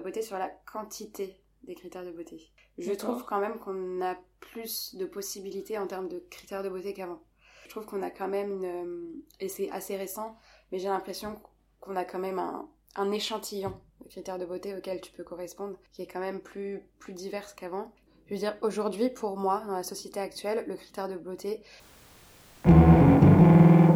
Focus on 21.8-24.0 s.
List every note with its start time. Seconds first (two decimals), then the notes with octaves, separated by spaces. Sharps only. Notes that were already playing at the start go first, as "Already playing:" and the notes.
22.66 D#2 E3 F3
22.98 F1 C#3
23.22 G2 D3 F3
23.38 E3 F#3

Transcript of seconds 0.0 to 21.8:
beauté sur la quantité des critères de beauté. Je trouve quand même qu'on a plus de possibilités en termes de critères de beauté qu'avant. Je trouve qu'on a quand même une... euh, Et c'est assez récent, mais j'ai l'impression qu'on a quand même un, un échantillon de critères de beauté auxquels tu peux correspondre, qui est quand même plus, plus divers qu'avant. Je veux dire, aujourd'hui, pour moi, dans la société actuelle, le critère de beauté,